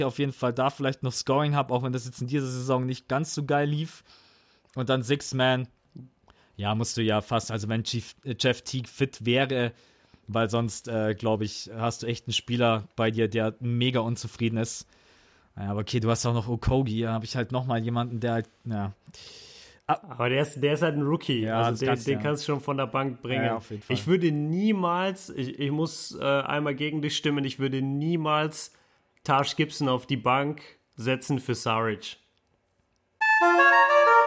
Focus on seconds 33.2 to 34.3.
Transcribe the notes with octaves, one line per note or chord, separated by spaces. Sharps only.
A5
F4
C#5
A#5
D5
A#4